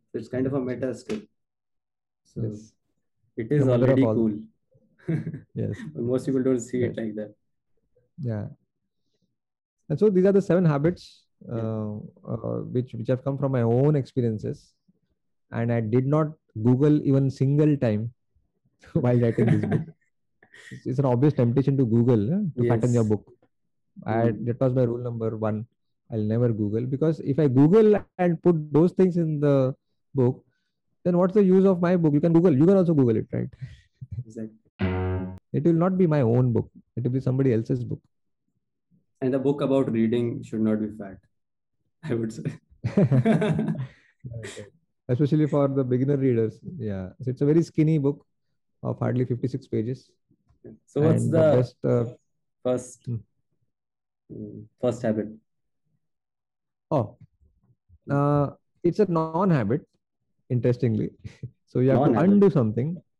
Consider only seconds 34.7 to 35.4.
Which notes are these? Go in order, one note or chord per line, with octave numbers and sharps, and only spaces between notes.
F#2